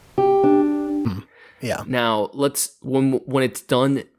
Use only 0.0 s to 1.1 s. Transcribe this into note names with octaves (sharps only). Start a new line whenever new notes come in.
G4
D4